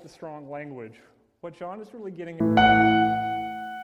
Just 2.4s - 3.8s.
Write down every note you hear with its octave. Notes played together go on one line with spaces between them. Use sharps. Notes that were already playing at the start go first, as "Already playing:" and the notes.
Already playing: A2 E3
F#5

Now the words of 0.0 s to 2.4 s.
the strong language, what John is really getting